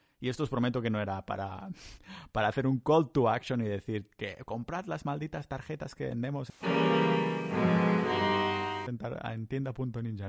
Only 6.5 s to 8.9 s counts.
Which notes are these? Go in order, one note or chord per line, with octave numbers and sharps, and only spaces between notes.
C#3 E3 F#3 G3 A#3 C#4
G#2 B2 D3 F3 F#3 G#3
G2 D#4 F#4 G4 C6